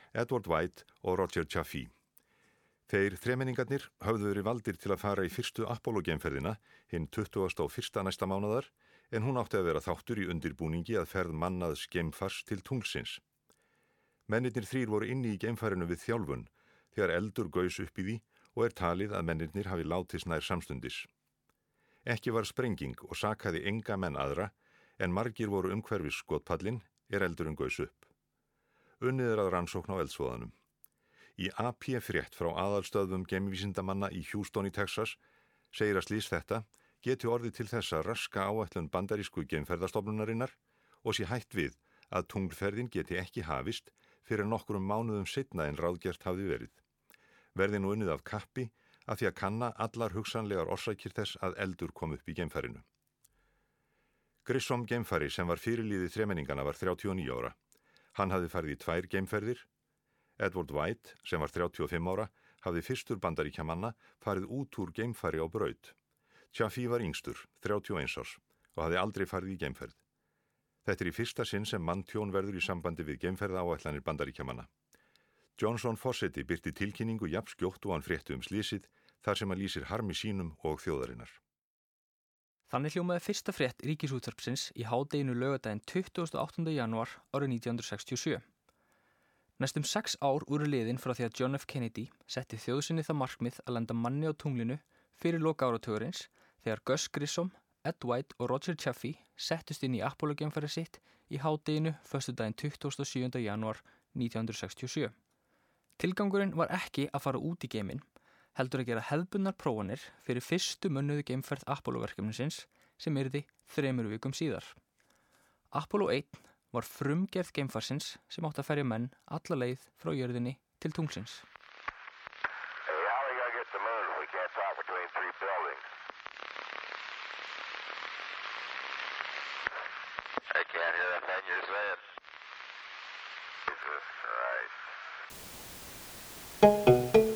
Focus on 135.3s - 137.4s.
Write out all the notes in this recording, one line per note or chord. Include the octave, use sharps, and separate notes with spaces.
G#3
B2
A3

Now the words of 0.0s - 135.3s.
Edward White og Roger Chaffee. Þeir þremenningarnir hafðu verið valdir til að fara í fyrstu Apollo-geimferðina hinn 21. næsta mánadar en hún átti að vera þáttur í undirbúningi að ferð mannaðs geimfars til tunglsins. Mennirnir þrýr voru inni í geimfarinu við þjálfun þegar eldur gaus upp í því og er talið að mennirnir hafi látist nær samstundis. Ekki var sprenging og sakaði enga menn aðra en margir voru umhverfis skotpallin er eldurinn gaus upp. Unnið er að rannsókn á eldsvoðanum. Í AP frétt frá aðalstöðum gemvísindamanna í Houston í Texas segir að slýst þetta geti orðið til þess að raska áætlun bandarísku gemferðastofnunarinnar og sé hætt við að tunglferðin geti ekki hafist fyrir nokkrum mánuðum setna en ráðgjert hafði verið. Verði nú unnið af kappi að því að kanna allar hugsanlegar orsakir þess að eldur kom upp í geimfærinu. Grissom geimfæri sem var fyrirlíðið þremenningana var 39 ára. Hann hafði farið í tvær geimferðir. Edward White sem var 35 ára hafði fyrstur bandaríkja manna farið út úr geimfæri á braud. Chaffee var yngstur, 31 árs og hafði aldrei farið í geimferð. Þetta er í fyrsta sinn sem manntjón verður í sambandi við geimferða áætlanir bandaríkja manna. Johnson Fossetti byrti tilkynningu jafn skjótt og hann fréttu um slísið þar sem hann lýsir harmi sínum og þjóðarinnar. Þannig hljómaði fyrsta frétt ríkisútvarpsins í hádeginu lögadaginn 28. januar árið 1967. Næstum sex ár úr liðin frá því að John F. Kennedy setti þjóðsynni það markmið að lenda manni á tunglinu fyrir loka áratugurins þegar Gus Grissom, Ed White og Roger Chaffee settust inn í Apollo-gemfæri sitt í hádeginu förstu daginn 27. januar 1967. Tilgangurinn var ekki að fara út í geiminn, heldur að gera hefðbunnar prófanir fyrir fyrstu mönnuðu geimferð Apollo-verkefnisins sem erði þremur vikum síðar. Apollo 1 var frumgerð geimfarsins sem átt að ferja menn alla leið frá jörðinni til tungsins.